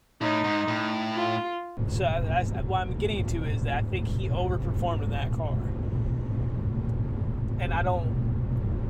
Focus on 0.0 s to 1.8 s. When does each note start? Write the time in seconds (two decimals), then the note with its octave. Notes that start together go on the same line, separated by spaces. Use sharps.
0.21 A2 D#4
0.44 G#2
0.68 A2
1.15 F4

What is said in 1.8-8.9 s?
So I- that's what I'm getting to is that I think he overperformed in that car, and I don't.